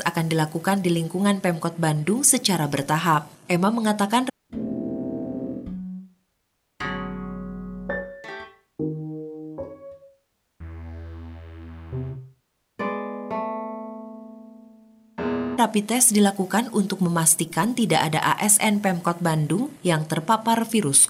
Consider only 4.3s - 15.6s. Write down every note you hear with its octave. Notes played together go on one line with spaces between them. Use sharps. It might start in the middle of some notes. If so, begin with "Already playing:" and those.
E1 C2 F2 C3 A3
F#3
G1 B2 F#3 G#3 C#4
C#5 A6
A3 G4
D#3
C#5
E2
C3
G#3 B3 D5
A3
E2 A#2 G#3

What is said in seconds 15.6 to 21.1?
rapid test dilakukan untuk memastikan tidak ada ASN Pemkot Bandung yang terpapar virus